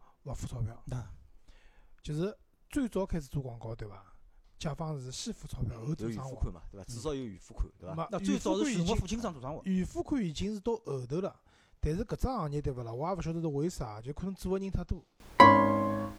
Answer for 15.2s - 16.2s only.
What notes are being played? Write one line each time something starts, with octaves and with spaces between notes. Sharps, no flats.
G#1 C#4 C#5 B5 C6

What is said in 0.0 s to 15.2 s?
勿付钞票。啊，就是最早开始做广告，对伐？甲方是先付钞票后有做生活。预付款嘛，对伐？至少有预付款，对伐？那最早是预付清爽做生活，预付款已经是到后头了，但是搿只行业对勿啦？我也勿晓得是为啥，就可能做个人太多。